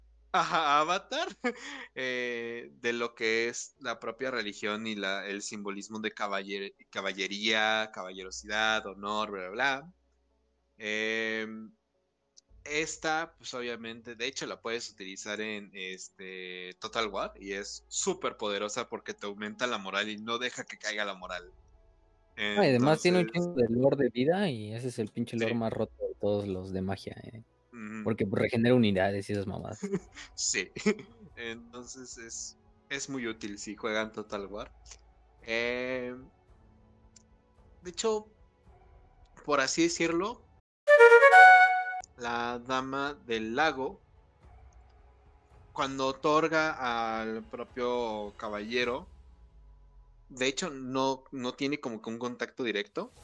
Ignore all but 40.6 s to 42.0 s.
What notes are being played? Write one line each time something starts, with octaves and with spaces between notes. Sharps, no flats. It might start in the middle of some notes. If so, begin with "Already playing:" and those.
D5
A#4
A#4
C#5
F#5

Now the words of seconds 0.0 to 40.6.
Ajá, avatar. Eh, de lo que es la propia religión y la, el simbolismo de caballería, caballerosidad, honor, bla, bla, bla. Em, esta, pues obviamente, de hecho la puedes utilizar en este Total War y es súper poderosa porque te aumenta la moral y no deja que caiga la moral además tiene un chingo de lore de vida y ese es el pinche lore más roto de todos los de magia. Eh. Porque regenera unidades y esas mamadas. sí. Entonces es, es muy útil si juegan Total War. Eh, de hecho, por así decirlo,